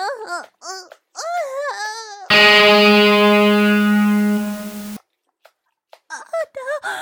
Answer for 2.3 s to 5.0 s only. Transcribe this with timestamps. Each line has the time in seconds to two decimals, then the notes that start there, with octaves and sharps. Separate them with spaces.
2.31 G#3 G#4